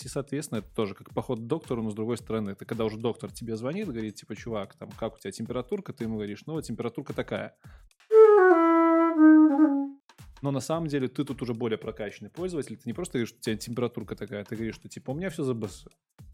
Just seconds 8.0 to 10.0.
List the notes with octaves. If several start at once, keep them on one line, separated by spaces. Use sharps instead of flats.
A4
G#4
F#4
E4
D#4
C#4
D#4
C#4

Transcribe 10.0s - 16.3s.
Но на самом деле ты тут уже более прокачанный пользователь, ты не просто говоришь, что у тебя температурка такая, ты говоришь, что типа у меня все за БС.